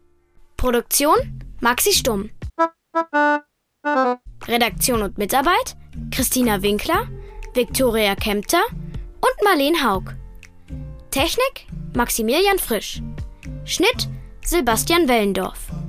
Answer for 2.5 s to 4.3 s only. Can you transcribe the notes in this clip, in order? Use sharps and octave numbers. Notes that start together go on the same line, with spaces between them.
E4
E4
D4
D4
C4
B3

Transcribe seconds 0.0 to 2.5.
Produktion Maxi Stumm.